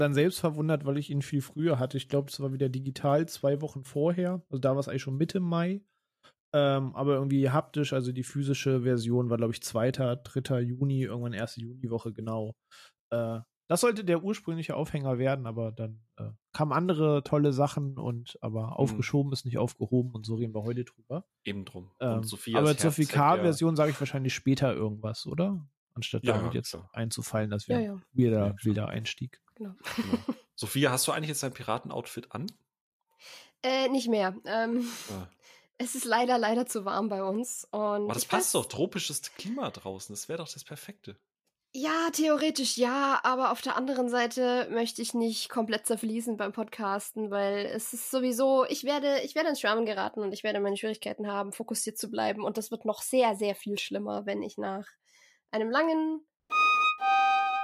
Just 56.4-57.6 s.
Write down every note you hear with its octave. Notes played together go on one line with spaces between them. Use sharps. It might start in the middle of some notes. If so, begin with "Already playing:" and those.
D#6
G5 D#6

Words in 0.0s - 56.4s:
dann selbst verwundert, weil ich ihn viel früher hatte. Ich glaube, es war wieder digital zwei Wochen vorher. Also da war es eigentlich schon Mitte Mai. Ähm, aber irgendwie haptisch, also die physische Version war, glaube ich, zweiter, dritter Juni, irgendwann erste Juniwoche genau. Äh, das sollte der ursprüngliche Aufhänger werden, aber dann äh, kamen andere tolle Sachen und aber mhm. aufgeschoben ist nicht aufgehoben und so reden wir heute drüber. Eben drum. Ähm, aber zur VK-Version sage ich wahrscheinlich später irgendwas, oder? Anstatt ja, damit jetzt klar. einzufallen, dass wir ja, ja. wieder ja, wilder Einstieg. Genau. genau. Sophia, hast du eigentlich jetzt dein Piratenoutfit an? Äh, nicht mehr. Ähm, ah. Es ist leider, leider zu warm bei uns. Und Aber das passt doch, tropisches Klima draußen. Das wäre doch das Perfekte. Ja, theoretisch ja, aber auf der anderen Seite möchte ich nicht komplett zerfließen beim Podcasten, weil es ist sowieso, ich werde, ich werde ins Schwärmen geraten und ich werde meine Schwierigkeiten haben, fokussiert zu bleiben und das wird noch sehr, sehr viel schlimmer, wenn ich nach einem langen